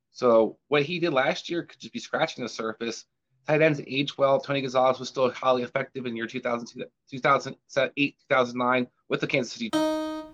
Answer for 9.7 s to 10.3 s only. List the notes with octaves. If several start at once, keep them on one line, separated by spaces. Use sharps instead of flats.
D#4